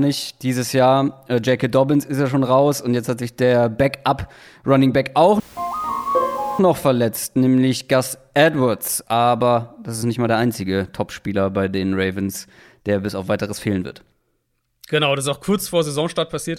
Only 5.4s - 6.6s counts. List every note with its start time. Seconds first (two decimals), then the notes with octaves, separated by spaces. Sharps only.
5.57 F5 C6
5.72 D#6
5.84 A#5
5.89 C6 C#6
6.05 C#6
6.15 C5
6.21 C#5 C6
6.37 G#5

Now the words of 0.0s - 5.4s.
nicht. Dieses Jahr, äh, J.K. Dobbins ist ja schon raus und jetzt hat sich der Backup Running Back auch